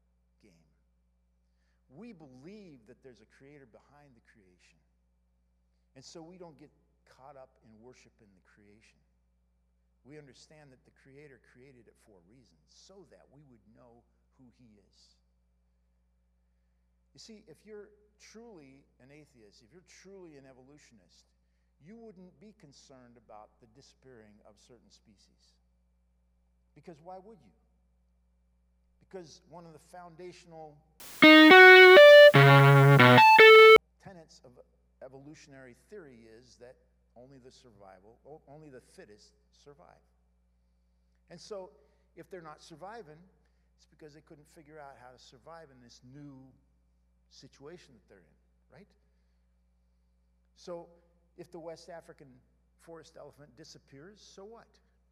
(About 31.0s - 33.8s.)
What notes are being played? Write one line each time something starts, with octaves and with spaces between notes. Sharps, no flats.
D#4
F#4
D5
C#3
B2
A5
A4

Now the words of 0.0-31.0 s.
game. We believe that there's a creator behind the creation. And so we don't get caught up in worshiping the creation. We understand that the creator created it for a reason, so that we would know who he is. You see, if you're truly an atheist, if you're truly an evolutionist, you wouldn't be concerned about the disappearing of certain species. Because why would you? Because one of the foundational